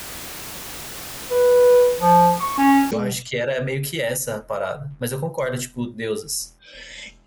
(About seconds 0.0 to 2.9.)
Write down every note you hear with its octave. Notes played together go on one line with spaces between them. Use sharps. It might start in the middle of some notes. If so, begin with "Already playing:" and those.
B4
F3
C#6
C#4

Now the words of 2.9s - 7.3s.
Eu acho que era meio que essa a parada. Mas eu concordo, tipo, deusas.